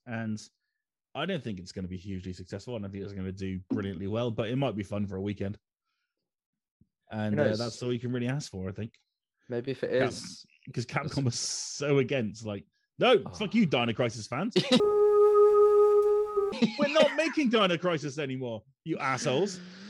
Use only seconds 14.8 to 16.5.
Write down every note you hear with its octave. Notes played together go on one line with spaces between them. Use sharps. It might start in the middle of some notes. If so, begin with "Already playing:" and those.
Already playing: G#4
G#4
G4